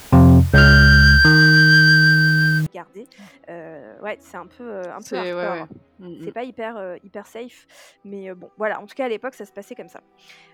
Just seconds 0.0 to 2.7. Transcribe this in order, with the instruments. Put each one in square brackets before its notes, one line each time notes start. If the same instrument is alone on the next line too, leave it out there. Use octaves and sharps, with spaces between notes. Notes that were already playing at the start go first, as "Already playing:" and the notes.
[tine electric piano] F2 C3
[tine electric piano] C#2 F6 [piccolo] G6
[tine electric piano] D#3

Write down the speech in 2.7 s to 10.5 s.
garder. ouais, c'est un peu, un peu hardcore. Mm, mm. C'est pas hyper, hyper safe, mais bon, voilà. En tout cas, à l'époque, ça se passait comme ça.